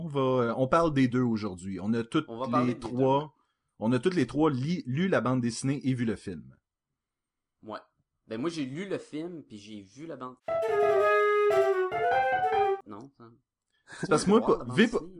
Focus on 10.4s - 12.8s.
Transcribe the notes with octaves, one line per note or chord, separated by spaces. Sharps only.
E5
A4
G#4 F5
G#4 E5
G4
G#4 D#5
G4 E5
G4
F#4
A4 F5
B4
C5 G5
C5
F#5
A4
G#4 G5
G4